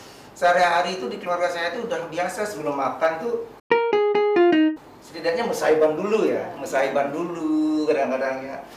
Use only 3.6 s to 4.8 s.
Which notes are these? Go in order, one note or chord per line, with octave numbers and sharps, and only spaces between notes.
A#4
G#4
G#4
F4
D#4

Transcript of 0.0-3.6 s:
sehari-hari itu di keluarga saya itu udah biasa sebelum makan tuh